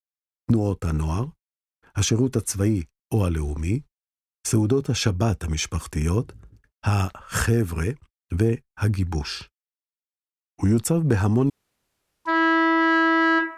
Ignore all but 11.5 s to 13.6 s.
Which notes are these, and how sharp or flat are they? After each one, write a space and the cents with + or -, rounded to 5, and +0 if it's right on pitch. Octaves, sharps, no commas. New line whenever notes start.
E4 -15